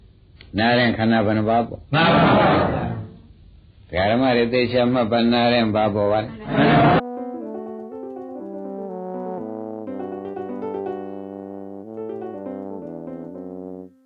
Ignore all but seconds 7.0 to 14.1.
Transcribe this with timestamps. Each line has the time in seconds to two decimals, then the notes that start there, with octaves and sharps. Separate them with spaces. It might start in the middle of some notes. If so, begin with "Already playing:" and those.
Already playing: B3
7.17 C4
7.34 E4
7.41 A3 D4
7.54 F#4
7.66 F#4
7.79 F#4
7.90 C4 A4
8.03 G4
8.16 F#4
8.28 F#4
8.35 D4
8.40 G3 E4
8.53 D4
8.65 C4
8.78 A3
8.89 F#3 A3
9.14 B3
9.25 A3
9.38 A2 B3
9.87 G2 C4
10.00 F#4
10.12 F#4
10.25 G4
10.36 G2 F#4
10.49 B3
10.62 A4
10.74 G4
10.86 F#4
11.84 A2
11.97 A4
12.09 G4
12.21 F#4
12.34 G2 D4
12.46 C4
12.70 A3
12.82 E2 D4
13.07 C4
13.21 D4
13.31 F#2 C4